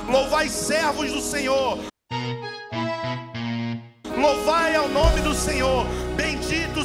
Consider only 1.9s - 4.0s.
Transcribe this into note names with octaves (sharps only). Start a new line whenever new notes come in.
B2 A#4 A#5
G#4 G#5
A#2 E4 E5
B2
A#2